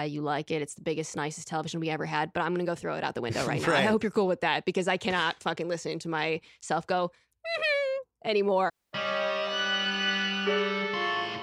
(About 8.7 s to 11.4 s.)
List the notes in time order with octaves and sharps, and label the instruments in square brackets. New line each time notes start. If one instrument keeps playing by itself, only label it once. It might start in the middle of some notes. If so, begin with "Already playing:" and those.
[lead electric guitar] G3 G4 [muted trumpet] C#4 [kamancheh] C#5 D#5
[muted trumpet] B3 [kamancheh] F#6
[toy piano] G#4 D5 [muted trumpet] A4
[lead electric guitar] A2 C6 [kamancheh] F4 C#6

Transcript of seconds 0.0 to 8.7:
You like it. It's the biggest, nicest television we ever had. But I'm gonna go throw it out the window right now. I hope you're cool with that because I cannot fucking listen to myself go anymore.